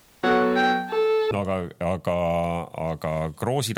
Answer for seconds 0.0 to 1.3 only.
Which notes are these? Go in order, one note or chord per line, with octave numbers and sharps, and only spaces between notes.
F#3 B3 F#4 A4 C#5 F#5
G5
A4